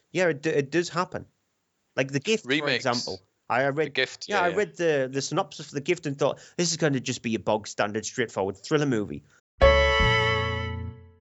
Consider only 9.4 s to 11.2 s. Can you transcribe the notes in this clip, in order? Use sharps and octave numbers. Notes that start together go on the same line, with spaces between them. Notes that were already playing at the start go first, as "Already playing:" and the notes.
C#2 A4 C#5 B5
F2 A#2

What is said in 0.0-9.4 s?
yeah, it, it does happen. Like the gift, for example. I read Gift, yeah, yeah, I yeah. read the the synopsis for the gift and thought this is going to just be a bog standard, straightforward thriller movie.